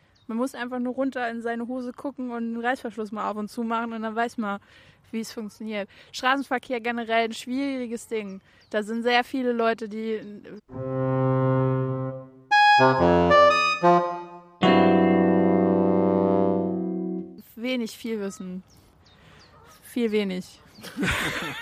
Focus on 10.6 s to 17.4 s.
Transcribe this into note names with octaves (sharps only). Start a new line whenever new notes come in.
C3
G#5
C3
F2
D5
D#6
F3
G2 F#3 C4 E4 F#4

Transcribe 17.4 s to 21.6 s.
wenig viel wissen. Viel wenig.